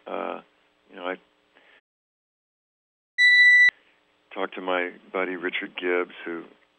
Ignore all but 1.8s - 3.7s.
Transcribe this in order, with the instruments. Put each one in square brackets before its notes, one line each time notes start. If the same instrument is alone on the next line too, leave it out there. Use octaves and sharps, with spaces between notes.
[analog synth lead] B6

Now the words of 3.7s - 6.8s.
talked to my buddy Richard Gibbs, who